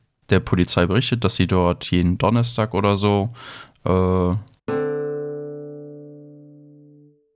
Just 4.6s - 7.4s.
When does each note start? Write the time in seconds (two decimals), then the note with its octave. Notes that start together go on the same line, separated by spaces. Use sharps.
4.68 D3 C4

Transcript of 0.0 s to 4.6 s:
der Polizei berichtet, dass sie dort jeden Donnerstag oder so äh,